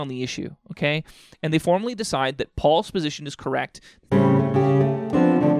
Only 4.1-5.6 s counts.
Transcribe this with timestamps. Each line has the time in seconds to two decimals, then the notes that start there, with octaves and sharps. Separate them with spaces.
4.11 A2 C#3 G3 A3 C4
4.39 A3
4.54 C#3 G4
4.81 A3
5.13 F3 B3 C4 D4
5.40 D3 F3 A3 D4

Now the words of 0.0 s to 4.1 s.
on the issue, okay? And they formally decide that Paul's position is correct, that